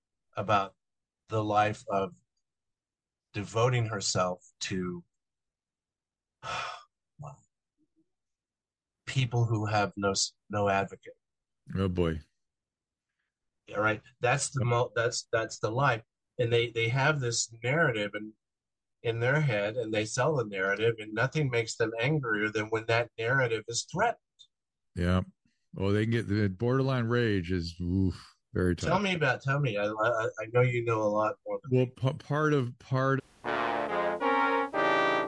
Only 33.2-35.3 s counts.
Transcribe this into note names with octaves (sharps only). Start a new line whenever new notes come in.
D2 A#2
F2 G#3
C4 C#4 A#4
A2 C#3 E3 D4 D#4 G4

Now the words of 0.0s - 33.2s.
about the life of devoting herself to well, people who have no no advocate. Oh boy! All right, that's the mo- that's that's the life, and they they have this narrative, and in their head and they sell the narrative and nothing makes them angrier than when that narrative is threatened yeah Oh, they can get the borderline rage is oof, very tough tell me about tell me i i, I know you know a lot more well p- part of part